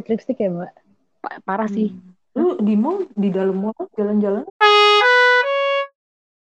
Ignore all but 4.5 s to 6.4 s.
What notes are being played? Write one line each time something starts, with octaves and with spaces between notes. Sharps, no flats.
G#4
B4
C#5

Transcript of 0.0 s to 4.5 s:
lipstick ya mbak? Pa- parah sih. Lu di mall di dalam mall jalan-jalan